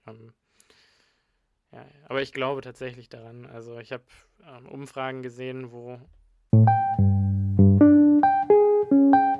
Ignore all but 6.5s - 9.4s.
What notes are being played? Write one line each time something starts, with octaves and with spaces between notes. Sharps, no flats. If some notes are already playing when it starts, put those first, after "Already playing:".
A2
G5
G2
G2
D4
G5
G#4
C#4
G5